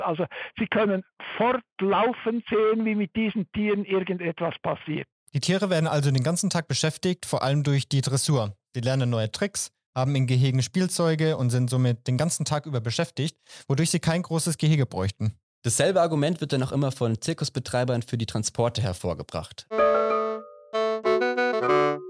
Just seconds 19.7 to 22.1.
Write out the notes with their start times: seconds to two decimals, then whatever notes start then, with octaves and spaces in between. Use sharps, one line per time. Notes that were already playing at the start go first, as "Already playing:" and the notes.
Already playing: A3
19.78 A4 D5
19.95 B4
20.10 A4
20.74 A3
21.05 A3 F#4
21.21 B3
21.37 B3
21.52 A3
21.61 B2
21.63 A4
21.68 D3 F#4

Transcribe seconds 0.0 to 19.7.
Also Sie können fortlaufend sehen, wie mit diesen Tieren irgendetwas passiert. Die Tiere werden also den ganzen Tag beschäftigt, vor allem durch die Dressur. Sie lernen neue Tricks, haben in Gehegen Spielzeuge und sind somit den ganzen Tag über beschäftigt, wodurch sie kein großes Gehege bräuchten. Dasselbe Argument wird dann auch immer von Zirkusbetreibern für die Transporte hervorgebracht.